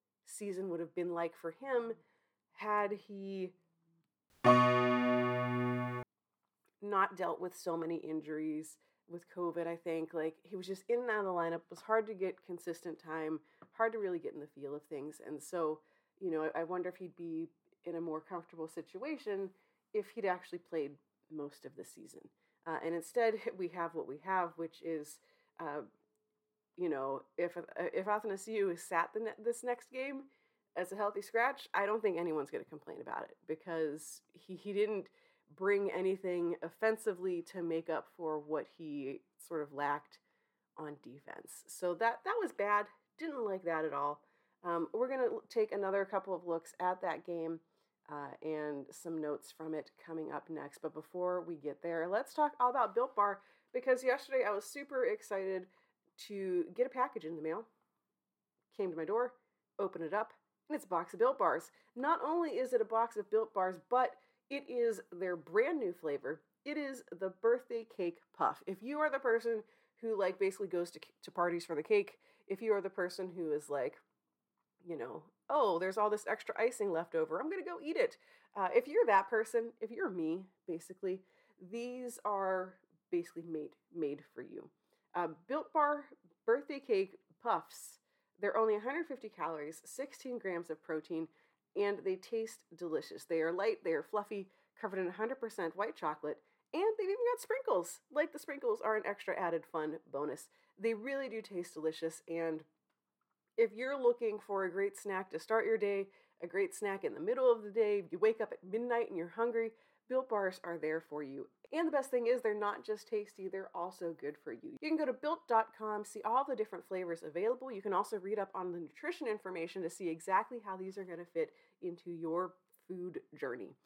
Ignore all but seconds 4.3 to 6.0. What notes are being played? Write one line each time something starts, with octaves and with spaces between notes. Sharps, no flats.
B2 D#5 C#6